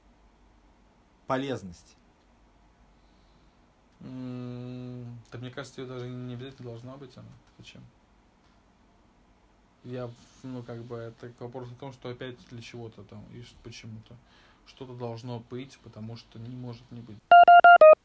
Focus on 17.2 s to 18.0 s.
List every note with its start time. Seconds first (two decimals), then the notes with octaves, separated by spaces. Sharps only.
17.31 F5
17.48 F5
17.64 F5
17.81 D#5